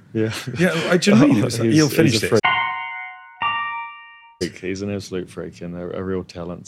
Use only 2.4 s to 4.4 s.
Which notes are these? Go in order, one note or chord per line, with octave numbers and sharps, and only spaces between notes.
F#5 A#5 C6
A#5 D6